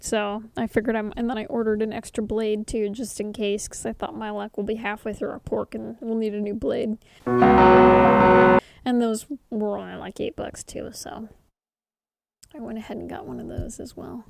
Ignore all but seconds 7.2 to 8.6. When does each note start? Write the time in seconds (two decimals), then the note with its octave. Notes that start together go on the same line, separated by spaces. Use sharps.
7.27 B2
7.42 C#2
7.58 F#3
7.73 B3
7.89 B2
8.05 C#2
8.20 F#3
8.36 B3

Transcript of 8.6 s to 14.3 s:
and those were only like eight bucks too. So I went ahead and got one of those as well.